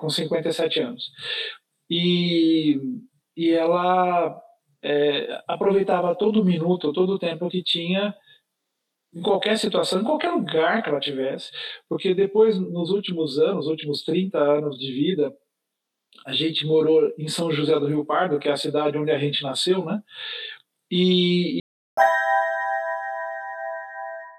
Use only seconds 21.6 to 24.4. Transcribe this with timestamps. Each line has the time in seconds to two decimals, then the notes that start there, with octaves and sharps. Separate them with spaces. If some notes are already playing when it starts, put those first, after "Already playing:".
21.97 E5 G5 B5 G6 G#6 A#6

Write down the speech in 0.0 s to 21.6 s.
com 57 anos. E, e ela é, aproveitava todo minuto, todo o tempo que tinha em qualquer situação, em qualquer lugar que ela tivesse, porque depois, nos últimos anos, últimos 30 anos de vida, a gente morou em São José do Rio Pardo, que é a cidade onde a gente nasceu, né? E,